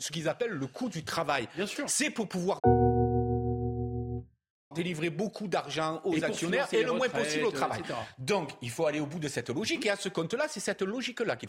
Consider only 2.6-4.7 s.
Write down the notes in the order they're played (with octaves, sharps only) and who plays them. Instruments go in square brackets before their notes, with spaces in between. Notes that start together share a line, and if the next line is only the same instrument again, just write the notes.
[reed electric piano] D2 A#2 B3 F#4 A#4 F#5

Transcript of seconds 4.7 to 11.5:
délivrer beaucoup d'argent aux actionnaires et le moins possible au travail. Donc, il faut aller au bout de cette logique et à ce compte-là, c'est cette logique-là qu'il